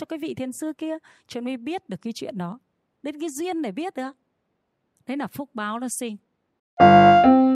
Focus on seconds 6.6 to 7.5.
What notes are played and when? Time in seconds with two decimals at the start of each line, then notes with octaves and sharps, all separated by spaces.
6.80 G1 F5
7.24 C4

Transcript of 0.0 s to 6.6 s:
cho cái vị thiên sư kia cho mới biết được cái chuyện đó. Đến cái duyên để biết được. Đấy là phúc báo nó sinh.